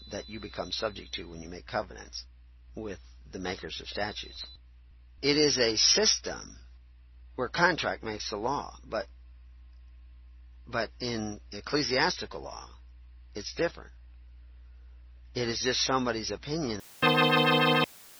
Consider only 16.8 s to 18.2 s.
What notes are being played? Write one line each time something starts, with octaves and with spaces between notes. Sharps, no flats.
D#3 B3 C5 A5 C6 D#6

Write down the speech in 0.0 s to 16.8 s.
that you become subject to when you make covenants with the makers of statutes. It is a system where contract makes the law, but but in ecclesiastical law, it's different. It is just somebody's opinion